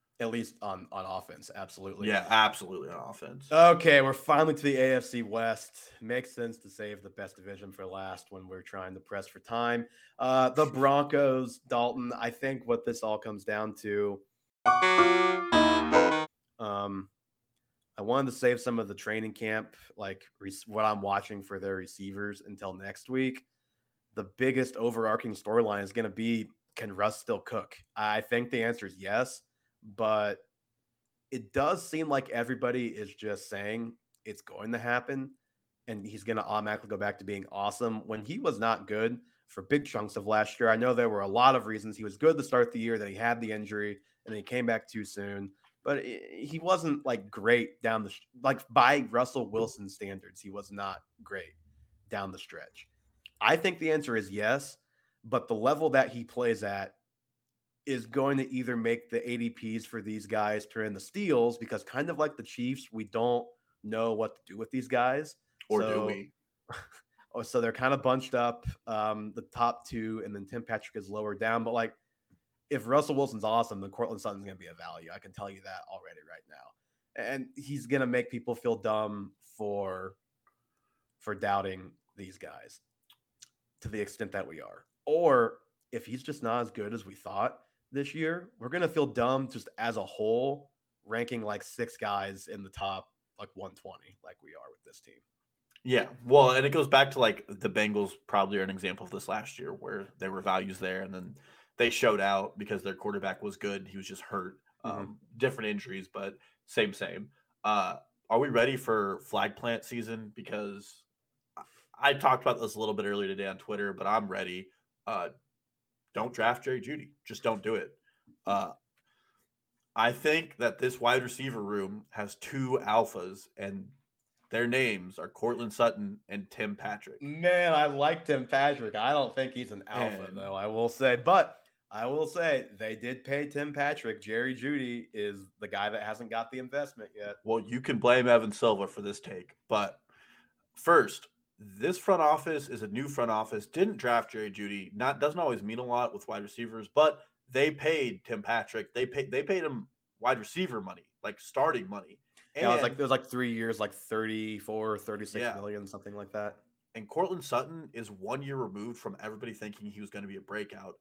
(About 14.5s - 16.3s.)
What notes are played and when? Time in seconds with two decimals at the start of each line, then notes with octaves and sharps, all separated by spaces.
14.66 F#5 C#6 D6
14.82 F#3
14.98 F4 D6
15.52 D#2 D#4 E4
15.92 F2 D#4 B4
16.11 D#3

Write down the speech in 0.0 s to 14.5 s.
At least on on offense, absolutely. Yeah, absolutely on offense. Okay, we're finally to the AFC West. Makes sense to save the best division for last when we're trying to press for time. Uh, the Broncos, Dalton. I think what this all comes down to.